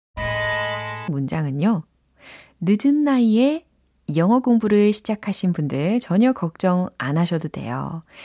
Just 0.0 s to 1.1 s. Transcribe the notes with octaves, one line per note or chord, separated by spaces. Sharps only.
A2 G#3 A4 D#5 B5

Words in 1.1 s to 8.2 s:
문장은요. 늦은 나이에 영어 공부를 시작하신 분들 전혀 걱정 안 하셔도 돼요.